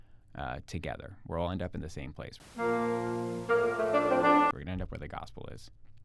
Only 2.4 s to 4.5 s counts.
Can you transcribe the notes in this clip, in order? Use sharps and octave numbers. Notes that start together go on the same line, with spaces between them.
A#2 F3 A#3
A2 F3 A#3
A3
D4
C4
D4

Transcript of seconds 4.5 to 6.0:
We're going to end up where the gospel is.